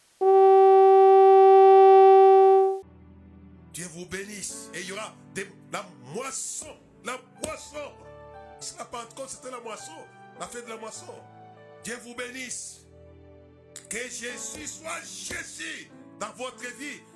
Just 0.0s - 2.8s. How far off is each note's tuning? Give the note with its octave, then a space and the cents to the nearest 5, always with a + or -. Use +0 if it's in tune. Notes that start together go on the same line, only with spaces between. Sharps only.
G4 -30